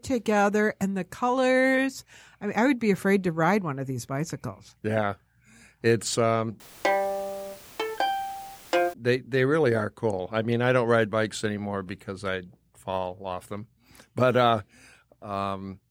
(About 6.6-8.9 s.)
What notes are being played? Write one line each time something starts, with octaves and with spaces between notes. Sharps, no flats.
G3
A4
G5
F3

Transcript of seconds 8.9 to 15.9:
they they really are cool. I mean, I don't ride bikes anymore because I'd fall off them. But uh um